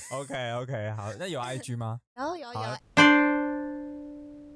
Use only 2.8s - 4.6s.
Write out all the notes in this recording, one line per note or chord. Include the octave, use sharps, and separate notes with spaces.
D4 C5 D5